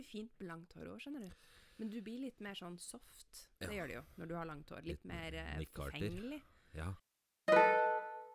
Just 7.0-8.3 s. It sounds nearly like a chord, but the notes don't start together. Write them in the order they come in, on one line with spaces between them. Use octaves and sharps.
D#5 B4 A4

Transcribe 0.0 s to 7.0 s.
fint langt hår òg, skjønner du. Men du blir litt mer sånn soft. Det Ja. gjør du jo når du har langt hår. Litt, Litt mer eh, forfengelig. Ja.